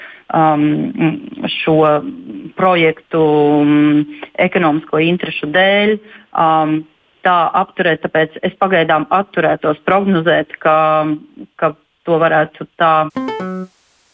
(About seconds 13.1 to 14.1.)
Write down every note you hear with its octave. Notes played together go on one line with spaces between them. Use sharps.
C4
A4
F#3